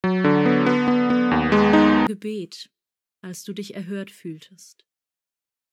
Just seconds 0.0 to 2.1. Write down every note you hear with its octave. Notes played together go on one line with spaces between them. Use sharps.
F#3
D3
B3
B3
B3
B3
D#2
G#3
D#4